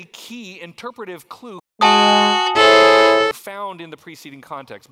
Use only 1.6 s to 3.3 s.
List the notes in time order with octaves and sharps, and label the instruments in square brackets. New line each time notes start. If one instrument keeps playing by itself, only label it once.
[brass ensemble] G#3 [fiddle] F#4 [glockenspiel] G#5 A5 D#6
[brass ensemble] E4 C#5 [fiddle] G#4 C5 [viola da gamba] A4